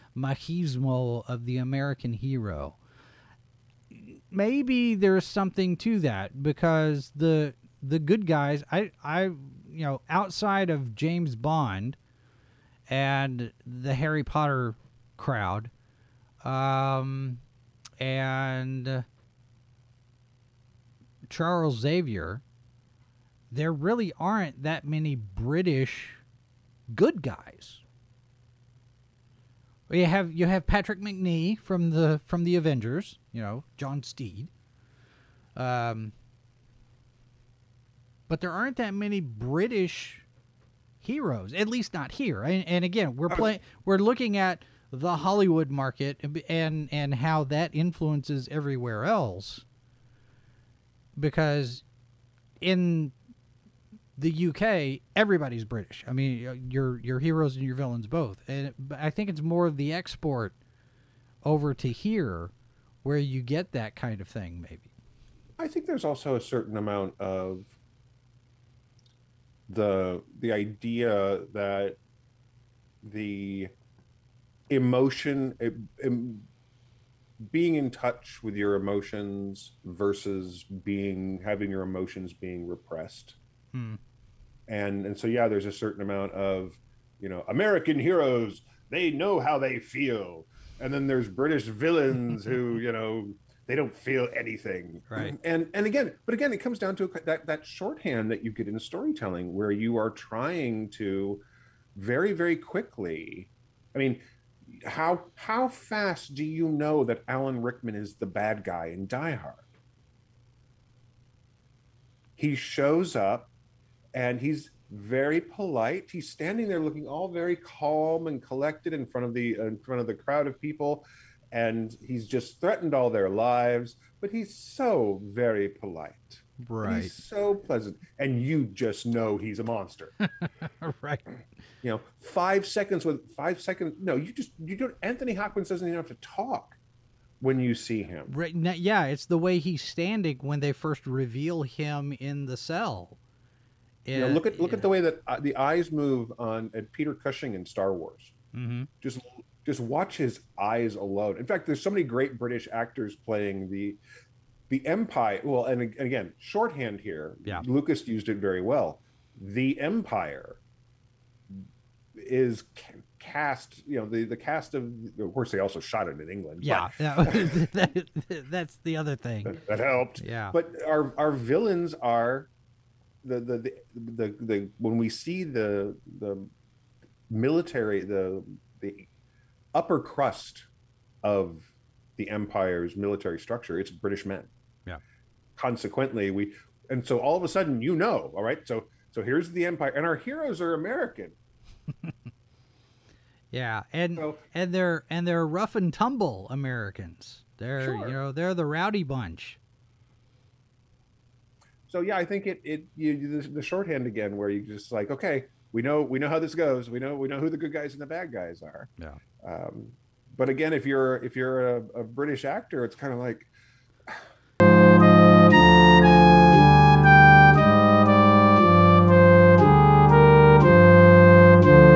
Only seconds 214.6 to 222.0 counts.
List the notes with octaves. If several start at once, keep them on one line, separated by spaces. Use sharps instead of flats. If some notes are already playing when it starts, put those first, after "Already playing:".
Already playing: G#2 F3 C5
D#5
D2 D3 F3 A#5
G#5
D2 D3 G3
G5
G#2 G3 D#5
D5
G2 F3
C5
D2 D3 G3 G#4
A#4
G2 F3 C5
D2 D3 F3 C5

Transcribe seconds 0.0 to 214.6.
machismo of the American hero?" maybe there's something to that because the the good guys I I you know outside of James Bond and the Harry Potter crowd um and Charles Xavier there really aren't that many British good guys. You have you have Patrick Macnee from the from the Avengers, you know, John Steed. Um, but there aren't that many British heroes, at least not here. And, and again, we're playing we're looking at the Hollywood market and- and and how that influences everywhere else. Because in the UK, everybody's British. I mean, your your heroes and your villains both. And I think it's more of the export over to here where you get that kind of thing maybe. I think there's also a certain amount of the the idea that the emotion em- em- being in touch with your emotions versus being having your emotions being repressed. Hmm. And and so yeah there's a certain amount of you know american heroes they know how they feel. And then there's british villains who you know they don't feel anything. Right. and and again but again it comes down to that that shorthand that you get in storytelling where you are trying to very very quickly i mean how how fast do you know that alan rickman is the bad guy in die hard? He shows up and he's very polite. He's standing there looking all very calm and collected in front of the in front of the crowd of people. And he's just threatened all their lives but he's so very polite Right. he's so pleasant and you just know he's a monster right. you know five seconds with five seconds no you just you don't anthony hopkins doesn't even have to talk when you see him Right. n- Yeah, it's the way he's standing when they first reveal him in the cell. you know, look at look at the way that uh, the eyes move on at Peter Cushing in Star Wars. Mhm. Just just watch his eyes alone. In fact, there's so many great British actors playing the the Empire. Well, and ag- again, shorthand here. Yeah. Lucas used it very well. The Empire is cast. You know, the the cast of. Of course, they also shot it in England. Yeah, that- that's the other thing. that helped. Yeah. But our our villains are the the the, the, the when we see the the military the the upper crust of the empire's military structure, it's British men. Consequently, we and so all of a sudden you know, all right, so so here's the empire, and our heroes are American. Yeah, and So- and they're and they're rough and tumble Americans. They're Sure. you know they're the rowdy bunch. So yeah, I think it it you, you the, the shorthand again, where you just like, okay, we know we know how this goes. We know we know who the good guys and the bad guys are. Yeah. Um, but again, if you're if you're a, a British actor, it's kind of like,